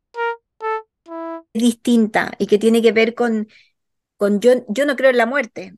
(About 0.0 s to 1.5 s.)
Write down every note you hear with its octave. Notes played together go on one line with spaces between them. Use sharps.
A#4
A4
E4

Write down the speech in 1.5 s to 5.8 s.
es distinta y que tiene que ver con, con yo, yo no creo en la muerte,